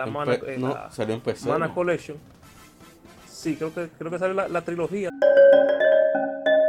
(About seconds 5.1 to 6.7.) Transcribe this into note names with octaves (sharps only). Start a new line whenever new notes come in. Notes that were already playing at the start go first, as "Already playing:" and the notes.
Already playing: C#4
C#5 D5
C#5
C#4 D5
D5
C#5 D#5
D5
C#4
C#4 D#5